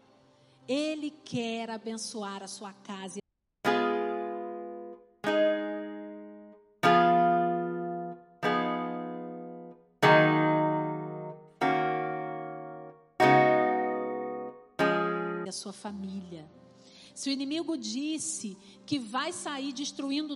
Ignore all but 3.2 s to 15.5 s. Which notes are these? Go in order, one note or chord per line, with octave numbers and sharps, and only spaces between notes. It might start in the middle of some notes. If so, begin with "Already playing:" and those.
G#3 B3 F4 G#4
G#3 D#4 G#4
F3 B3 F4 G#4
F3 B3 D#4 G#4
D#3 F#3 A#3 D#4 G#4
D#3 A#3 C#4 F#4
C#3 G#3 B3 D#4 F#4
F3 G#3 C#4 G#4